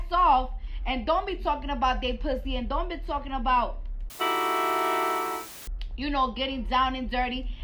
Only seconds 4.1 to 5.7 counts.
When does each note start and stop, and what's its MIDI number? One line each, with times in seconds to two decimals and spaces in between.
4.20 5.40 57
4.20 5.40 63
4.20 5.40 64
4.20 5.40 66
4.20 5.40 67